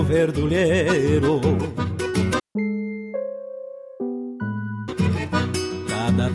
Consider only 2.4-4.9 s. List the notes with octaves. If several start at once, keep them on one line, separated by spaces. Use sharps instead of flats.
G#3 A4 C7
C5 C#5
B3 G4
A2 G#3 B5 F#6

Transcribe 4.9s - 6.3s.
Cada